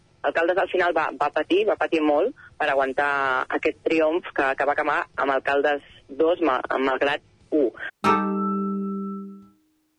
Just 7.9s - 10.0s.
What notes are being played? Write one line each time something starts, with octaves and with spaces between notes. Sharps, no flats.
G3 D#4 G4 A4 E6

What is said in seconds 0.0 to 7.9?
Alcaldes al final va, va patir, va patir molt per aguantar aquest triomf que, que va acabar amb Alcaldes 2, malgrat 1.